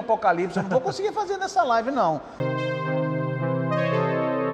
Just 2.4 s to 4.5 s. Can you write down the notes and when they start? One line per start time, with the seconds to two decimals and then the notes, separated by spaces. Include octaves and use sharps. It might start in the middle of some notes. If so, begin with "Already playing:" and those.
Already playing: C3 D#3 C5
2.57 C5
2.84 C3 D#3
3.37 C3 E3
3.70 D#5
3.76 C#5
3.83 C5
3.91 C3 E3 A4